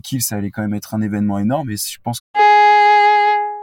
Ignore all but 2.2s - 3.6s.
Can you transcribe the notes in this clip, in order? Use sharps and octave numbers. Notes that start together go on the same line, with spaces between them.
G#4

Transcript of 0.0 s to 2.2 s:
kill, ça allait quand même être un événement énorme. Et je pense